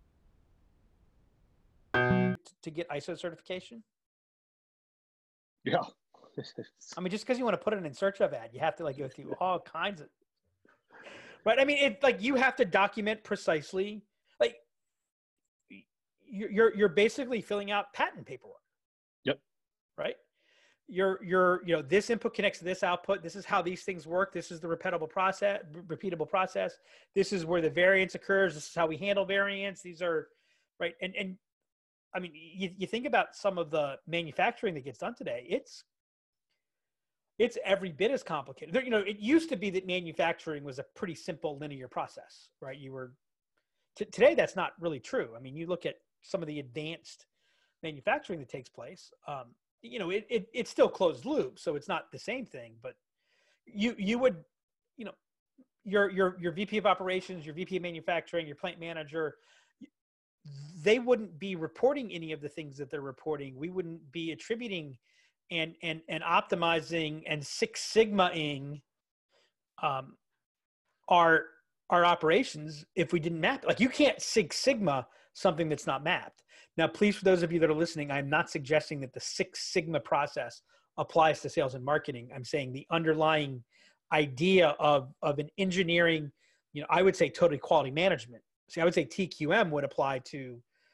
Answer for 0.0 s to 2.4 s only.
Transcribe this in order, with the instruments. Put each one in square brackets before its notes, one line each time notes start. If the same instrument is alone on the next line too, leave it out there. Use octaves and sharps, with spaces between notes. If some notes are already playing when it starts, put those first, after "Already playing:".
[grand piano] B2 G6
[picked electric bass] F#3